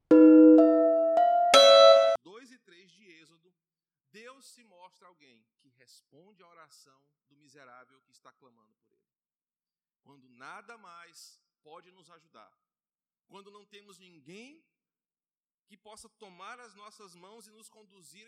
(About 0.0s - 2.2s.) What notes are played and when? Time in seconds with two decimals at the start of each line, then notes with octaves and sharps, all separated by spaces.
0.11 D#4 B4
0.58 E5
1.17 F5
1.54 C#5 E5